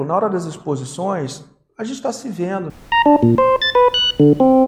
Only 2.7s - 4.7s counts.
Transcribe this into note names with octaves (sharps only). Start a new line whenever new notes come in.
A#5
D4
A#2
C5
A6
B4
F#6
D3
C4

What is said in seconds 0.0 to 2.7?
na hora das exposições, a gente está se vendo,